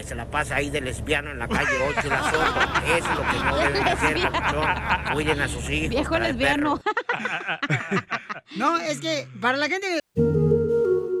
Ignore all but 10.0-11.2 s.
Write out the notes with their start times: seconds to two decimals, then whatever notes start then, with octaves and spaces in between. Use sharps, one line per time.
10.16 F2 D#3 A#3 C#4 A#4
10.34 G#4
10.50 A#4
10.68 A#4
10.84 F#4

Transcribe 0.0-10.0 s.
se la pasa ahí de lesbiano en la calle 8 y la. Eso es lo que no deben hacer, papuchón. Cuiden a sus hijos. Viejo lesbiano. No, es que para la gente